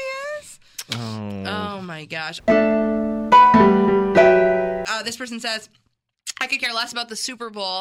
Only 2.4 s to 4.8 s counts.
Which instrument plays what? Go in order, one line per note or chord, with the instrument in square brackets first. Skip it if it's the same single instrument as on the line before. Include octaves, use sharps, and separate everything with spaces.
[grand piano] A3 [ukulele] D4 A4 E5
[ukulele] B4 F#5 B5
[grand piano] A3
G3
G3
[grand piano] F#3 [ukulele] G4 B4 E5 G5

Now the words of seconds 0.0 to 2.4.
is. oh. Oh my gosh.